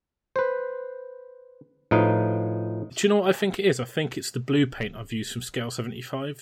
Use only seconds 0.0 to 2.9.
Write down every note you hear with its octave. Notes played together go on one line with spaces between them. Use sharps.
B4 C5
A2 F3 D#4 B4 F5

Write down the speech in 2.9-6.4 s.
do you know what I think it is? I think it's the blue paint I've used from Scale 75.